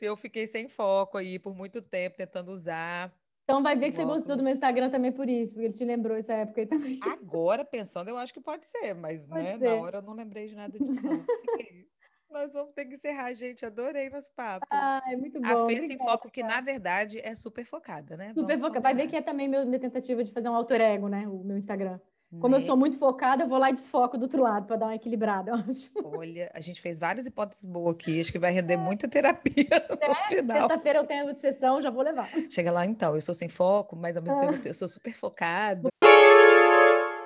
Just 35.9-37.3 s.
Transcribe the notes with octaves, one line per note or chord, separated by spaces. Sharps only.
F4 G#4 A4 C#5 D5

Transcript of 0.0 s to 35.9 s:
Eu fiquei sem foco aí por muito tempo, tentando usar. Então vai ver que você Óculos. gostou do meu Instagram também por isso, porque ele te lembrou essa época aí também. Agora, pensando, eu acho que pode ser, mas Pode né, ser. na hora eu não lembrei de nada disso, Nós vamos ter que encerrar, gente. Adorei nosso papo. Ah, é muito bom. A Fê sem foco, que cara. na verdade é super focada, né? Super Vamos foca. Vai ver que é também meu- minha tentativa de fazer um alter ego, né? O meu Instagram. Como eu Né? sou muito focada, eu vou lá e desfoco do outro lado para dar uma equilibrada, eu acho. Olha, a gente fez várias hipóteses boas aqui. Acho que vai render muita terapia final. Sexta-feira eu tenho de sessão, já vou levar. Chega lá, então, eu sou sem foco, mas ao mesmo tempo eu sou super focada,